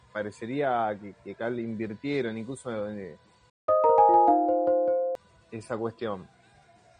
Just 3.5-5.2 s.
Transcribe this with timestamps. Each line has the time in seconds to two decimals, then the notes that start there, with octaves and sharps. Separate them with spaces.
3.68 C5 D#5 D#6
3.84 A#4 A#5
3.89 C5
3.98 G#5
4.09 F4
4.14 G#5
4.28 D#4 F5
4.49 C5
4.67 C5
4.88 C5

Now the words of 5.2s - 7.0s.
esa cuestión.